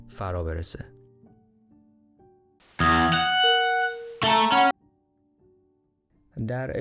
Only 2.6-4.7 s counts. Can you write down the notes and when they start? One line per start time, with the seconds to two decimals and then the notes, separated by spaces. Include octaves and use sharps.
2.80 E2 D#6 F6 G#6
3.13 F#5
3.44 A#4
4.23 A3 A4 E5 A5 A#5
4.52 C#4 F#5 B5 F6